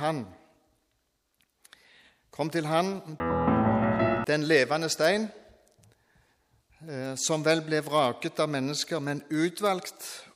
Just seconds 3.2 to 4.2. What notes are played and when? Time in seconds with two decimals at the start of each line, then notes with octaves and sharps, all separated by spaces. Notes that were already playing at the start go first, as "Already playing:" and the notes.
Already playing: E2
3.30 E1
3.48 A2
3.65 B1
3.82 B1
3.99 A#2 E5